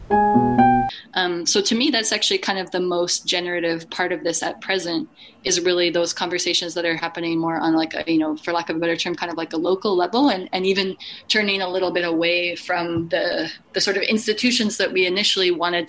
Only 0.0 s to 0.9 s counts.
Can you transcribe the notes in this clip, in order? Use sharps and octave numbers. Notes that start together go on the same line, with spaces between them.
G#3 G#5
B2
B2 G5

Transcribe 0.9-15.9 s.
Um, so to me, that's actually kind of the most generative part of this at present is really those conversations that are happening more on like a, you know, for lack of a better term, kind of like a local level, and and even turning a little bit away from the the sort of institutions that we initially wanted